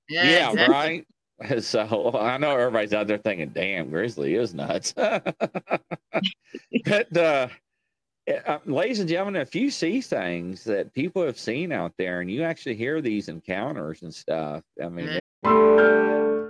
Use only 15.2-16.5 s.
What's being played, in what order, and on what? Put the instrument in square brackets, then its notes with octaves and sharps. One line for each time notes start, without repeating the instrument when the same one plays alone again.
[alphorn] D3 [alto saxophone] G3 [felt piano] A3 [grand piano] B5 C6 E6
[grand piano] F6 G6